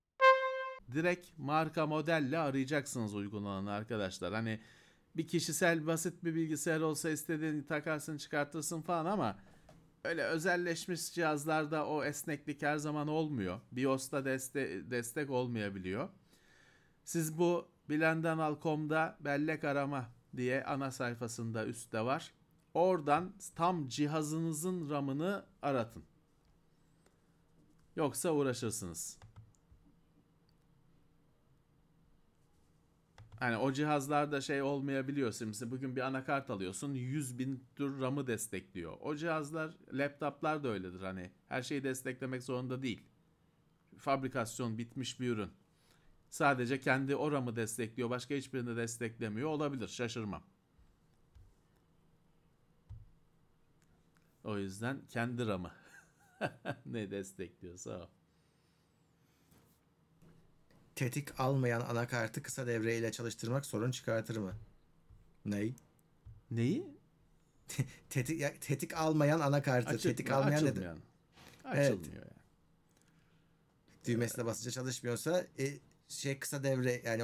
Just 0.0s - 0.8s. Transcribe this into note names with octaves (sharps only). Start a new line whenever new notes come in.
C5